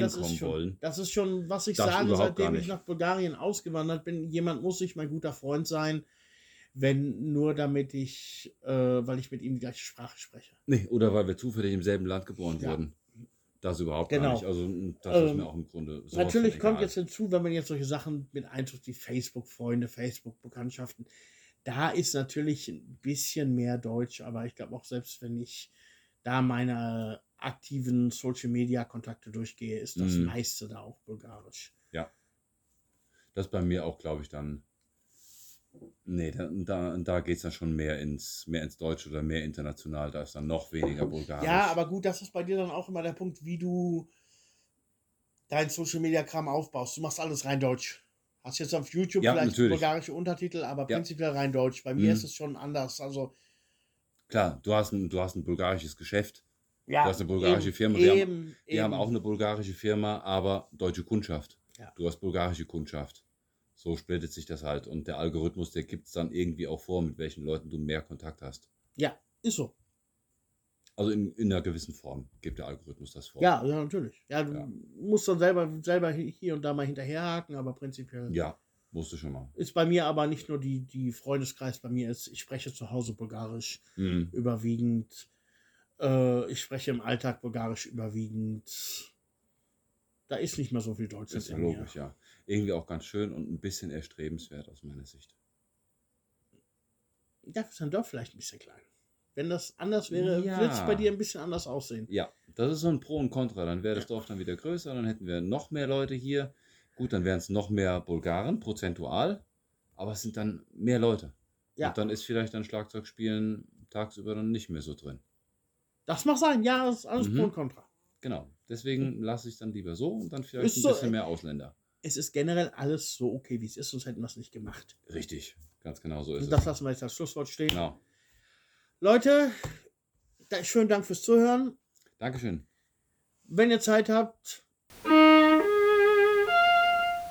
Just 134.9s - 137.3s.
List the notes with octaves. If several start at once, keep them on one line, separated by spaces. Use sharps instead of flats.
D#4
G#4
F5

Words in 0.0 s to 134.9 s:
Das ist, schon, wollen. das ist schon, was ich Das sage, seitdem ich nach Bulgarien ausgewandert bin. Jemand muss sich mein guter Freund sein, wenn nur damit ich, äh, weil ich mit ihm die gleiche Sprache spreche. Nee, oder weil wir zufällig im selben Land geboren Ja. wurden. Das überhaupt Genau. gar nicht. Also das ist Ähm, mir auch im Grunde sowas Natürlich kommt jetzt hinzu, wenn man jetzt solche Sachen mit einzug, wie Facebook-Freunde, Facebook-Bekanntschaften, da ist natürlich ein bisschen mehr Deutsch, aber ich glaube auch selbst wenn ich da meine aktiven Social-Media-Kontakte durchgehe, ist das Mhm. meiste da auch bulgarisch. Das ist bei mir auch, glaube ich, dann. Nee, da, da, da geht es dann schon mehr ins, mehr ins Deutsche oder mehr international. Da ist dann noch weniger Bulgarisch. Ja, aber gut, das ist bei dir dann auch immer der Punkt, wie du dein Social-Media-Kram aufbaust. Du machst alles rein deutsch. Hast jetzt auf YouTube Ja, vielleicht natürlich. bulgarische Untertitel, aber Ja. prinzipiell rein deutsch. Bei mir Mhm. ist es schon anders. Also, Klar, du hast ein, du hast ein bulgarisches Geschäft. ja, Du hast eine bulgarische eben, Firma. Wir haben- Eben, Wir haben eben. auch eine bulgarische Firma, aber deutsche Kundschaft. Ja. Du hast bulgarische Kundschaft. So splittet sich das halt. Und der Algorithmus, der gibt es dann irgendwie auch vor, mit welchen Leuten du mehr Kontakt hast. Ja, ist so. Also in, in einer gewissen Form gibt der Algorithmus das vor. Ja, ja, natürlich. Ja, du Ja. musst dann selber, selber hier und da mal hinterherhaken, aber prinzipiell Ja, musst du schon mal. ist bei mir aber nicht nur die, die Freundeskreis, bei mir ist, ich spreche zu Hause Bulgarisch Mhm. überwiegend. Äh, ich spreche im Alltag Bulgarisch überwiegend. Da ist nicht mehr so viel Deutsch Ist ja mir. logisch, ja. Irgendwie auch ganz schön und ein bisschen erstrebenswert aus meiner Sicht. Dafür ist dann doch vielleicht ein bisschen klein. Wenn das anders wäre, Ja. würde es bei dir ein bisschen anders aussehen. Ja, das ist so ein Pro und Contra. Dann wäre das Dorf dann wieder größer, dann hätten wir noch mehr Leute hier. Gut, dann wären es noch mehr Bulgaren, prozentual, aber es sind dann mehr Leute. Ja. Und dann ist vielleicht dann Schlagzeugspielen tagsüber dann nicht mehr so drin. Das mag sein, ja, das ist alles Mhm. Pro und Contra. Genau. Deswegen lasse ich es dann lieber so und dann vielleicht Ist ein so, bisschen äh, mehr Ausländer. Es ist generell alles so okay, wie es ist, sonst hätten wir es nicht gemacht. Richtig, ganz genau so ist Und das es. lassen wir jetzt als Schlusswort stehen. Genau. Leute, da, schönen Dank fürs Zuhören. Dankeschön. Wenn ihr Zeit habt,